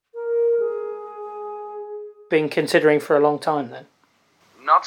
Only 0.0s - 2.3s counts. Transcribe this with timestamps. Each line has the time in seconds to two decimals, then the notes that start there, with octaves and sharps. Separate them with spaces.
0.14 A#4
0.59 G#4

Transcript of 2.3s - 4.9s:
been considering for a long time then? Not